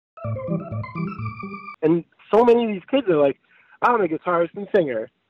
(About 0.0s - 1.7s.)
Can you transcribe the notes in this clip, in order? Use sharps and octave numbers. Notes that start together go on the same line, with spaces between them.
E5
A2 D5
C5
E3 G3 D5
E5
A2 D5
C6
E3 G3 D6
E6
A2 D6
G3